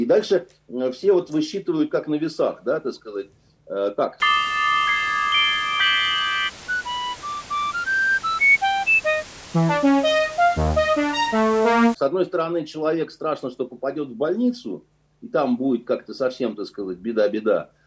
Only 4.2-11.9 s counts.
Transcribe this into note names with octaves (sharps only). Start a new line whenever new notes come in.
D6 D#6 A6 C7 G7
G#6 C7
D7 G7
D6 G6 B6 F#7
F#6
B5
D6
D6
F6
G6
E6
C#7
G5
E7
D#5
E3
D4
C#4
D#5
F5
D#2
D#5
D4
A#5
A3
A#3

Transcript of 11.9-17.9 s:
с одной стороны, человек страшно, что попадет в больницу, и там будет как-то совсем, так сказать, беда-беда.